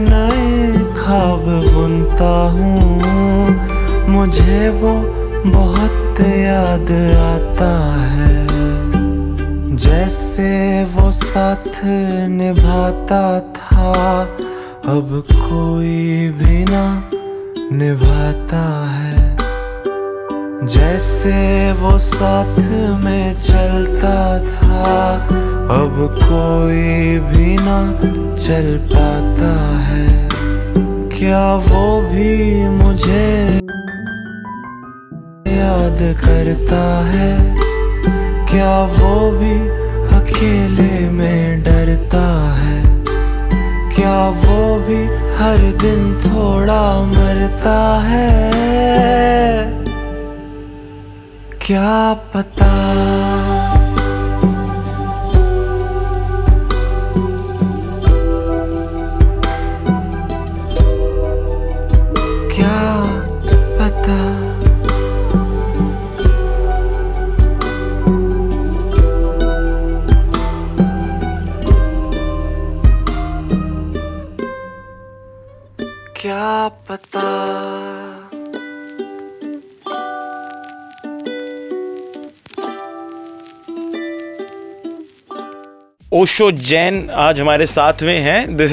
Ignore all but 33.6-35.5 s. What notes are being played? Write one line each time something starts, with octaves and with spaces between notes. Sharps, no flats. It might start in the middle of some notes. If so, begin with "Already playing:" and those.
Already playing: F#3
G3 G6
A6
A2
G6
G3 F#6
B5
B2
C6
C3 D#6
E3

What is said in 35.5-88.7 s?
याद करता है? क्या वो भी अकेले में डरता है? क्या वो भी हर दिन थोड़ा मरता है? क्या पता ओशो जैन आज हमारे साथ में हैं। This